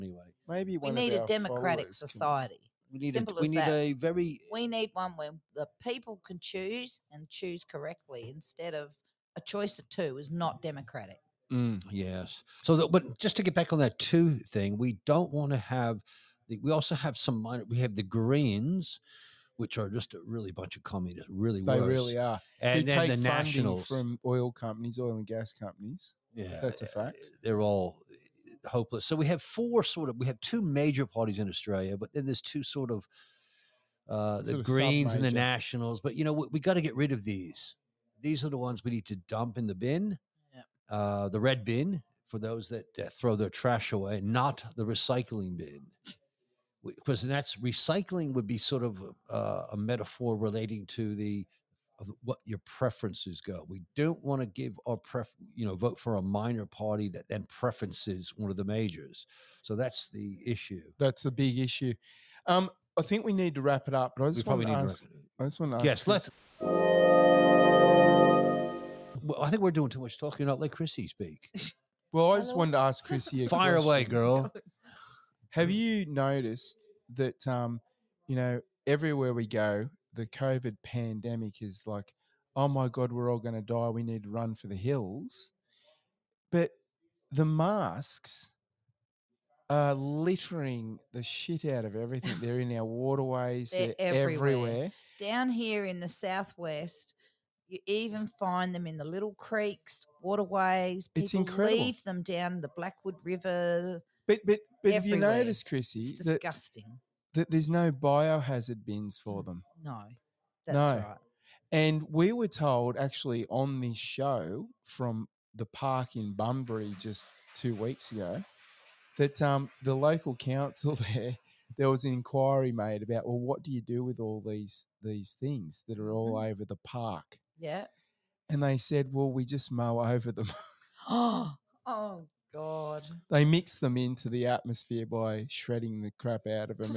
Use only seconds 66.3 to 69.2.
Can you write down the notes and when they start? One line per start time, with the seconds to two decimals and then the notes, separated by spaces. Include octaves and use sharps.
66.61 G1 F3 D#5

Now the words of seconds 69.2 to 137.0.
Well, I think we're doing too much talking. Not let Chrissy speak. Well, I just Hello? wanted to ask Chrissy. A Fire away, girl. Have you noticed that um, you know, everywhere we go, the COVID pandemic is like, oh my god, we're all going to die. We need to run for the hills. But the masks are littering the shit out of everything. They're in our waterways. They're They're, everywhere. everywhere. Down here in the southwest, you even find them in the little creeks, waterways. People It's incredible. leave them down the Blackwood River. But but but have you noticed, Chrissy, It's that, disgusting. that there's no biohazard bins for them? No, that's No. right. And we were told actually on this show from the park in Bunbury just two weeks ago that um, the local council there, there was an inquiry made about, well, what do you do with all these these things that are all Mm-hmm. over the park? Yeah. And they said, well, we just mow over them. Oh, oh God. they mix them into the atmosphere by shredding the crap out of them.